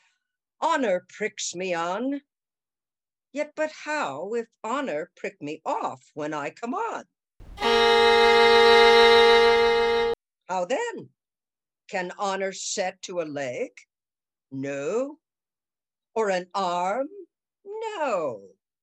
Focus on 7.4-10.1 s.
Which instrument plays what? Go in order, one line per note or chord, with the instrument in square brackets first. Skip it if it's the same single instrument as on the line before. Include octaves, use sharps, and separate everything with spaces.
[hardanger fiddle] A#3 G#4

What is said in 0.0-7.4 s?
Honor pricks me on, Yet, but how if honor prick me off when I come on?